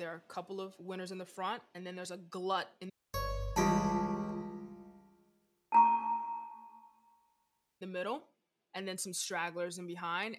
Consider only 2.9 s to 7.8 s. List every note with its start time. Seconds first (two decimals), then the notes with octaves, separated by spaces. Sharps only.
3.14 G1 C#5
3.56 C#2 E3 G3 F4 D#5 A5 B5
5.72 A5 A#5 C#6